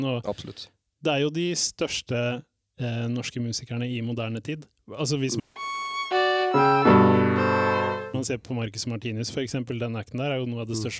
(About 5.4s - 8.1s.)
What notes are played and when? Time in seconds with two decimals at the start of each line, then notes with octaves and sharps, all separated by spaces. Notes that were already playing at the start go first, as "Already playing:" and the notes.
5.58 C#6
6.11 F#4 D5
6.54 C#3 G5 E6
6.85 G2 B2 A4
7.33 A4 C5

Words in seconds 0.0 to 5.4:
Og absolutt. det er jo de største eh, norske musikerne i moderne tid. Altså Hvis Mm.